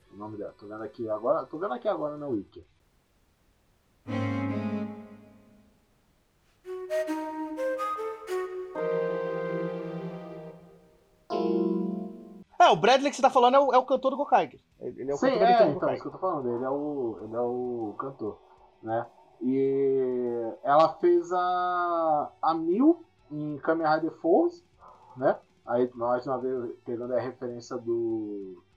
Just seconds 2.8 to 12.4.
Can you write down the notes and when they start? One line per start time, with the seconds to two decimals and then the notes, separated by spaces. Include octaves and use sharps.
4.07 G#2 A#3 C4 C#4
4.48 G#3 A3
6.66 F#4
6.89 D#5
7.08 D#4
7.57 C5
7.78 D#6
7.97 A4
8.28 F#4
8.75 E3 F3 D#4 G4 A#4 C5
11.30 F#3 G#3 A#3 E4 F4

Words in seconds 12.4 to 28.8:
Ah, o Bradley que você tá falando é o, é o cantor do Gokage. Ele é o Sim, cantor é, então, Gokage. isso que eu tô falando, ele é o, ele é o cantor, né? E ela fez a, a Mil em Kamen Rider Force, né? Aí nós uma vez pegando a referência do,